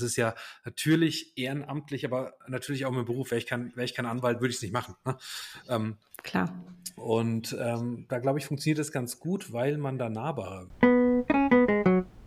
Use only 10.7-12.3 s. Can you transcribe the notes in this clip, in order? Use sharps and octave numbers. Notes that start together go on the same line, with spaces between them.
B3
D#4
C#4
B3
G#3
F#3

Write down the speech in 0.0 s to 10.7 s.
ist ja natürlich ehrenamtlich, aber natürlich auch mein Beruf. Wäre ich kein, wäre ich kein Anwalt, würde ich es nicht machen. Ne? Ähm, Klar. Und ähm, da glaube ich, funktioniert das ganz gut, weil man da nahbarer